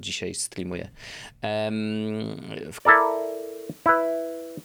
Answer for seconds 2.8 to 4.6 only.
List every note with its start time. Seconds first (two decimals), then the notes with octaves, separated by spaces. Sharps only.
2.85 E4 A4 A#4 D5
3.86 E4 B4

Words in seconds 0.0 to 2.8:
dzisiaj streamuje. W